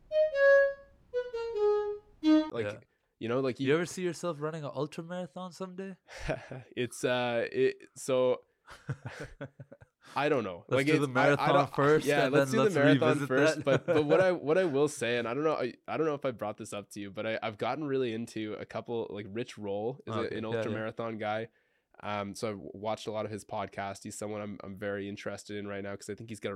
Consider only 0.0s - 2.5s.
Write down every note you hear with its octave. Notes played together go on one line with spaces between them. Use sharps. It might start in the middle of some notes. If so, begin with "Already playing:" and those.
D#5
C#5
B4
A#4
G#4
D#4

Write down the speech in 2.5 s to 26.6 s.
Like Yeah. you know, like You ever see yourself running an ultra marathon someday? it's uh it so I don't know. Let's like do the marathon I, I first, Yeah, let's do let's the marathon first. that. but but what I what I will say, and I don't know I, I don't know if I brought this up to you, but I, I've gotten really into a couple like Rich Roll is a, an yeah, ultra yeah. marathon guy. Um, so I've watched a lot of his podcast. He's someone I'm I'm very interested in right now because I think he's got a